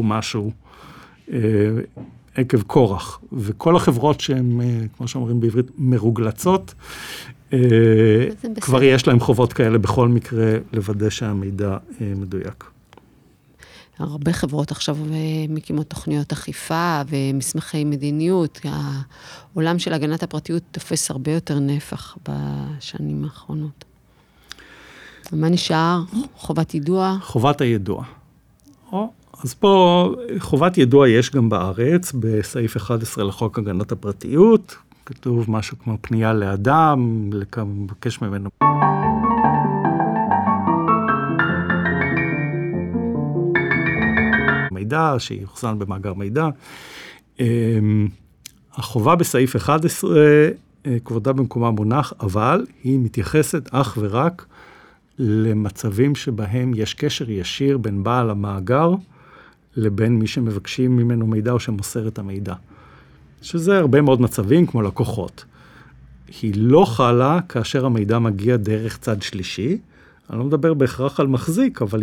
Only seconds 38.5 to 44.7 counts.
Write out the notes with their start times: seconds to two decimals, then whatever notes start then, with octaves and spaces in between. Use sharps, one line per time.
38.61 D3 A5 C#6
38.82 G3 G5 A#5
39.03 D2 A5
39.23 A#3 C#6
39.30 A#5
39.38 A5
39.44 D3 G5 A#5
39.54 A5
39.64 G3
39.85 E3 G5
40.00 G5
40.05 A3
40.16 A5
40.27 G2 G5 A#5
40.46 G2 A5 C#6
40.67 E3 A#5 D6
40.88 A3 C#6 E6
41.08 C#3 E6 G6
41.29 E3
41.39 F6 A6
41.49 F2
41.70 F2 F6 A6
41.85 G6 A#6
41.91 C#3
42.01 A6 C#7
42.11 E3
42.17 A#6 D7
42.32 D3
42.52 F3
42.73 F2
42.93 A#3
43.15 D3
43.35 F3
43.55 C#3 A6 C#7
43.71 E3 A6 C#7
43.86 A#6 D7
43.96 D2
44.02 A#6 D7
44.17 D2 A6 C#7
44.33 G6 A#6
44.38 C#3
44.48 F6 A6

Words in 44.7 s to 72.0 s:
מידע, שיוחזן במאגר מידע. החובה בסעיף 11, אה, כבודה במקומה מונח, אבל היא מתייחסת אך ורק למצבים שבהם יש קשר ישיר בין בעל המאגר לבין מי שמבקשים ממנו מידע או שמוסר את המידע. שזה הרבה מאוד מצבים כמו לקוחות. היא לא חלה כאשר המידע מגיע דרך צד שלישי. אני לא מדבר בהכרח על מחזיק, אבל